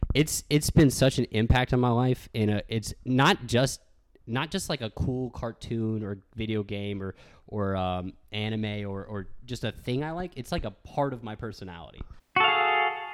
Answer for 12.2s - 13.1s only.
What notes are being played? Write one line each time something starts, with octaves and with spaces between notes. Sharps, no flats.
F#4 G#4 A4 F5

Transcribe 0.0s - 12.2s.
it's it's been such an impact on my life, and it's not just not just like a cool cartoon or video game or or um, anime or or just a thing I like. It's like a part of my personality,